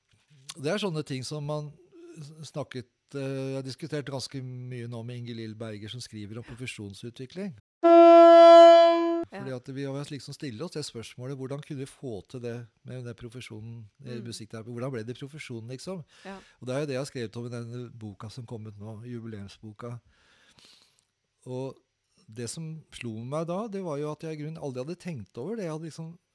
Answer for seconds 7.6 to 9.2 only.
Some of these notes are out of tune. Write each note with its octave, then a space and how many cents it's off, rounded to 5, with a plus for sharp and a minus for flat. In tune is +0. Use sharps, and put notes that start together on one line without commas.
E4 +35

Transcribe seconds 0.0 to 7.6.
Det er sånne ting som man snakket Jeg har diskutert ganske mye nå med Inge Lill Berger, som skriver om profesjonsutvikling.